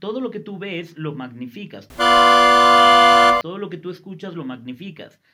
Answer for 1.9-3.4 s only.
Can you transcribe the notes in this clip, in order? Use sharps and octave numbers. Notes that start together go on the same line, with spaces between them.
B3 F4 D5 F5 C6 F#6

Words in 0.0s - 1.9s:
Todo lo que tú ves lo magnificas.